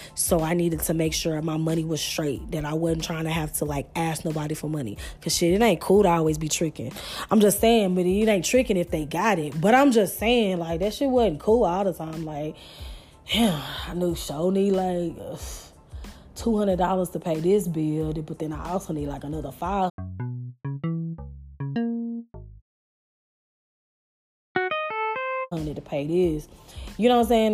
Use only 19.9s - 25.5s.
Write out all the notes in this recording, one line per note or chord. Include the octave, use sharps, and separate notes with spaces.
F#2
B2
C#3
E3
C#2
C#3
A#3
G#1
F#4
D#5
A4
C5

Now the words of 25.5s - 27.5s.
hundred to pay this. You know what I'm saying?